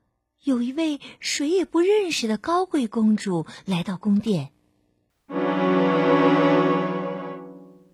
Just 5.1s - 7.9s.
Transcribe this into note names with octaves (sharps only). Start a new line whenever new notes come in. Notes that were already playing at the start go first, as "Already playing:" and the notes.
E3 F#3 C#4 D4 B4 C#5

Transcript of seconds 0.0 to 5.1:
有一位谁也不认识的高贵公主来到宫殿。